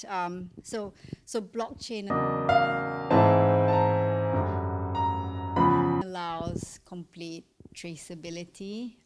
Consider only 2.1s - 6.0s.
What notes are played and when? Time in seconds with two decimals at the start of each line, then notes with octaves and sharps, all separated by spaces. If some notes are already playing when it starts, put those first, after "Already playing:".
Already playing: E2 C#3 F#3 A#3 D4 D#5
2.49 F5
3.11 G#2 E3 G#3 C4 E4 A5
3.68 A5
3.72 A#5
4.33 F#2 D3 G3
4.95 A#5
5.56 E2 C#3 F3 B5